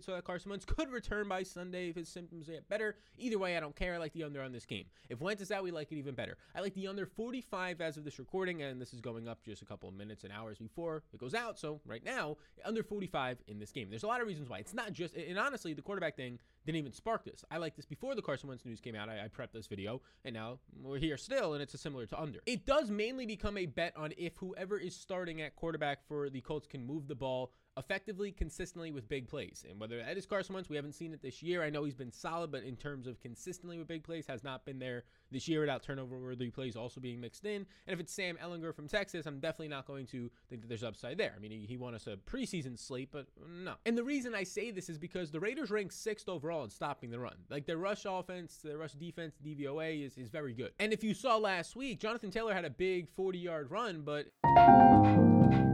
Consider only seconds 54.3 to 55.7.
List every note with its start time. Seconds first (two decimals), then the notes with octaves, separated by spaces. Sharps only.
54.44 C#2 A#5
54.56 F5
54.68 B2 G#3 C4 G5
54.80 G5
54.92 G#2
55.15 F3 A#3
55.39 C2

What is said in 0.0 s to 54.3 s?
so that Carson Wentz could return by Sunday if his symptoms get better. Either way, I don't care. I like the under on this game. If Wentz is out, we like it even better. I like the under 45 as of this recording, and this is going up just a couple of minutes and hours before it goes out. So right now, under 45 in this game. There's a lot of reasons why. It's not just, and honestly, the quarterback thing didn't even spark this. I like this before the Carson Wentz news came out. I, I prepped this video, and now we're here still, and it's a similar to under. It does mainly become a bet on if whoever is starting at quarterback for the Colts can move the ball effectively, consistently with big plays. And whether that is Carson Wentz, we haven't seen it this year. I know he's been solid, but in terms of consistently with big plays, has not been there this year without turnover worthy plays also being mixed in. And if it's Sam Ehlinger from Texas, I'm definitely not going to think that there's upside there. I mean, he, he won us a preseason slate, but no. And the reason I say this is because the Raiders rank sixth overall in stopping the run. Like their rush offense, their rush defense, DVOA is, is very good. And if you saw last week, Jonathan Taylor had a big 40 yard run, but